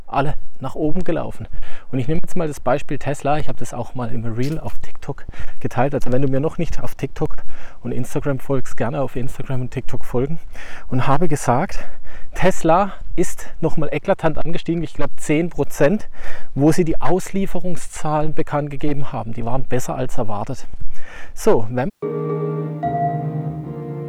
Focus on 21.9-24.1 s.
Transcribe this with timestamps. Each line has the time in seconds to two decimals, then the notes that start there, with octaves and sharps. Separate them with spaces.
22.02 D#3 A#3 D4 G#4
22.30 G#4
22.83 D2 C3 D#3 F5
23.63 D3 F3 A#3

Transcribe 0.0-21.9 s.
alle nach oben gelaufen. Und ich nehme jetzt mal das Beispiel Tesla. Ich habe das auch mal im Reel auf TikTok geteilt. Also wenn du mir noch nicht auf TikTok und Instagram folgst, gerne auf Instagram und TikTok folgen. Und habe gesagt, Tesla ist nochmal eklatant angestiegen, ich glaube 10 Prozent, wo sie die Auslieferungszahlen bekannt gegeben haben. Die waren besser als erwartet. So, wenn